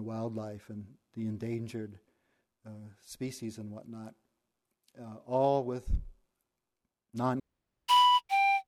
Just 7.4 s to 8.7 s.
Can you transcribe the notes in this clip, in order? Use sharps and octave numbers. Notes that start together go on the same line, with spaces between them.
B5
G5